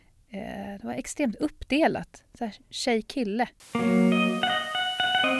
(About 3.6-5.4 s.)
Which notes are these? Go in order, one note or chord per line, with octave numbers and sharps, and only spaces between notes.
F#3 A#3
D#5
F#5
D#5
F#5
F#5
F#5
C4 D#5